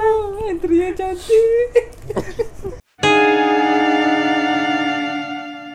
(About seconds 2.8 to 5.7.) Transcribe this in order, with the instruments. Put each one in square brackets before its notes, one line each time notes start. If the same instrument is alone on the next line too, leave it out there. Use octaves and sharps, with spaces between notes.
[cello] D4 F5 [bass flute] D#4 [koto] G#4 [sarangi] F#5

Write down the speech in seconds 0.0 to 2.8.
Entry yang cantik.